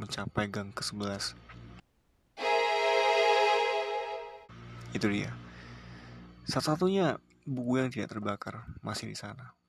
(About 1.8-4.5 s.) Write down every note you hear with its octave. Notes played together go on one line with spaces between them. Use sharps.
G#4 A#4 C5 E5 A#5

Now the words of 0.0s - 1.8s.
mencapai gang ke-11.